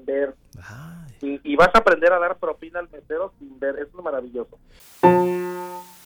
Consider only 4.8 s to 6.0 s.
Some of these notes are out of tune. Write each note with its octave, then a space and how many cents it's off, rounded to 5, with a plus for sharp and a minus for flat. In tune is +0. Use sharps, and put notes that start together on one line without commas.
F3 +45 A5 +15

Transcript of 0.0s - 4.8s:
ver. Ay. Y, y vas a aprender a dar propina al mesero sin ver. Eso es maravilloso.